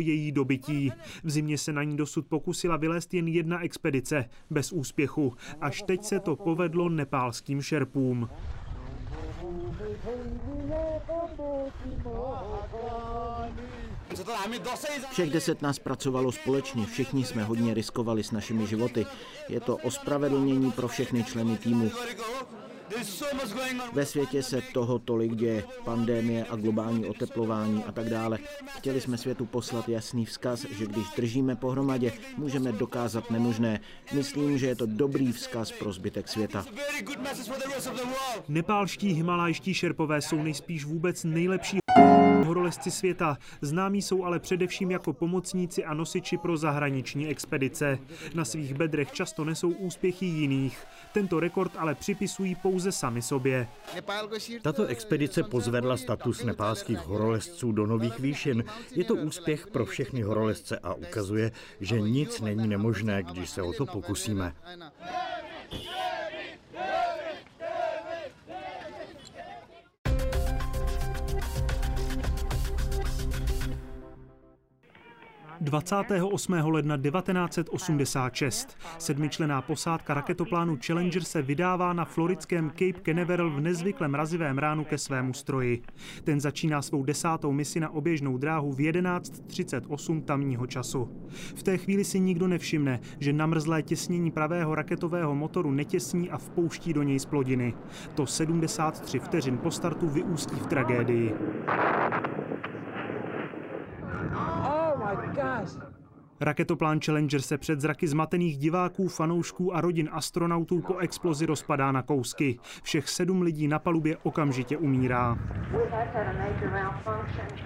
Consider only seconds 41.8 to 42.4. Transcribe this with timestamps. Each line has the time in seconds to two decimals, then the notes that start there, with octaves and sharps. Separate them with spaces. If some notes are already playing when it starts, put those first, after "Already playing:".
41.88 F#5
41.96 F#2 C#3 G#3 F5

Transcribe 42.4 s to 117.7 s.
horolezci světa. Známí jsou ale především jako pomocníci a nosiči pro zahraniční expedice. Na svých bedrech často nesou úspěchy jiných. Tento rekord ale připisují pouze sami sobě. Tato expedice pozvedla status nepálských horolezců do nových výšin. Je to úspěch pro všechny horolezce a ukazuje, že nic není nemožné, když se o to pokusíme. 28. ledna 1986 sedmičlená posádka raketoplánu Challenger se vydává na floridském Cape Canaveral v nezvykle mrazivém ránu ke svému stroji. Ten začíná svou desátou misi na oběžnou dráhu v 11.38 tamního času. V té chvíli si nikdo nevšimne, že namrzlé těsnění pravého raketového motoru netěsní a vpouští do něj splodiny. To 73 vteřin po startu vyústí v tragédii. Raketoplán Challenger se před zraky zmatených diváků, fanoušků a rodin astronautů po explozi rozpadá na kousky. Všech sedm lidí na palubě okamžitě umírá.